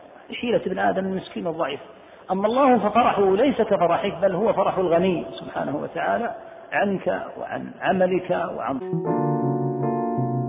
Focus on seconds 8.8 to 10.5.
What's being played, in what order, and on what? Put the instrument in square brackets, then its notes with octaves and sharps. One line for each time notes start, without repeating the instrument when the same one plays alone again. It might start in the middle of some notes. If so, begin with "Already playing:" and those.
Already playing: [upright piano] F#3
[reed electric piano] E3
[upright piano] A#3 D4 F4 A4
[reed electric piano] D3
[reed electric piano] C#3 [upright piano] F#3
[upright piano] A#3 D4 F4 A4
[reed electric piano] C3 [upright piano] F#3